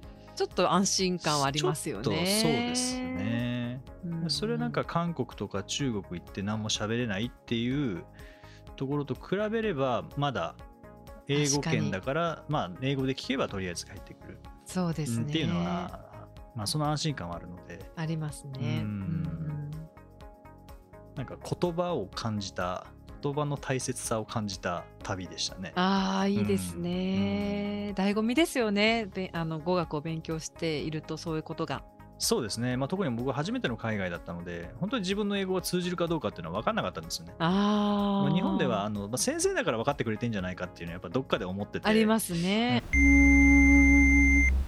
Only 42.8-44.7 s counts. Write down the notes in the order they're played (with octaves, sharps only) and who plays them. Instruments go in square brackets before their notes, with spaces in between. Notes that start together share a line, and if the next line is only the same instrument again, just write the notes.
[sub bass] C2 [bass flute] C#4 [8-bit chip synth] C7